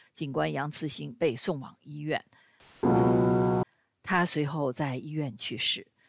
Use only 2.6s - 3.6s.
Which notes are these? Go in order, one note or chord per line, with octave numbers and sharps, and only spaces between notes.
C#2 B2 F#3